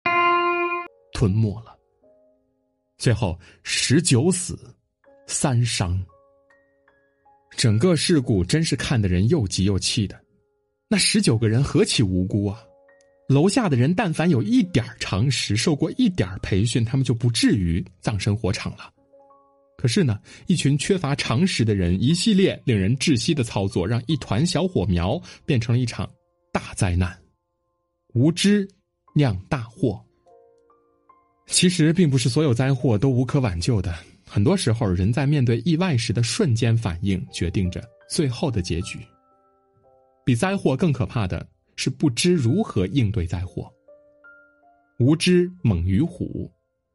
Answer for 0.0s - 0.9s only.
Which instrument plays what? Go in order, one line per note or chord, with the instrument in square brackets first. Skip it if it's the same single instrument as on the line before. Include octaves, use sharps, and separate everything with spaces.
[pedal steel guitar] F4